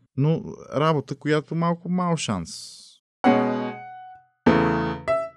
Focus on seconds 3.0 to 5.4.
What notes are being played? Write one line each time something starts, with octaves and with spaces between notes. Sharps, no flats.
B2 G#3 C#4 F#5
E2 C#3 E3 A3
E5